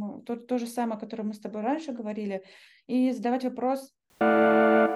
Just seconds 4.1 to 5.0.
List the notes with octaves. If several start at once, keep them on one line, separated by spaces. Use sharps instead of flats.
A3 E4 D5 F5 F#5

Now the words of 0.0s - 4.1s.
то, то же самое, о котором мы с тобой раньше говорили, и задавать вопрос,